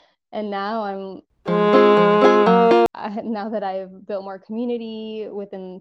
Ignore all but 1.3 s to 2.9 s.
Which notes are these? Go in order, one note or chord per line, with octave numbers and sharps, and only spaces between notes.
F3 G#3
C4 F4 G#4
F3
C4 F4 G#4
F#3 A#3
F4